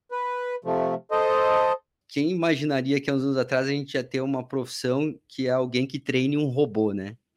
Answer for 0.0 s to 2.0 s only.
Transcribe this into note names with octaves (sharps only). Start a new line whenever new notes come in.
B4
C3 F3 A3
A4 C5 D#5